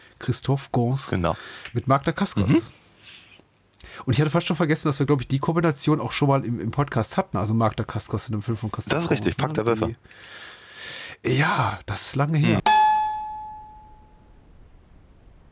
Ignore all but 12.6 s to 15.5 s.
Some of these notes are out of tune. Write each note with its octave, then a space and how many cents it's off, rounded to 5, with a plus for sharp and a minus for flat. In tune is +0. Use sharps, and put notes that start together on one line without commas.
A5 -45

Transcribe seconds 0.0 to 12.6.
Christophe Gans Genau. mit Magda Kaskos. Und ich hatte fast schon vergessen, dass wir, glaube ich, die Kombination auch schon mal im, im Podcast hatten. Also Magda Kaskos in einem Film von Christoph Das ist richtig, Pack der Wölfe. Ja, das ist lange her.